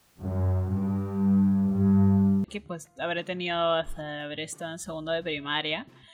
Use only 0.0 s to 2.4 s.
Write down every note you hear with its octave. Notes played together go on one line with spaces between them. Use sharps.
F#2
G2
G2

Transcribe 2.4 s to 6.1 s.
que pues habré tenido haber estado en segundo de primaria,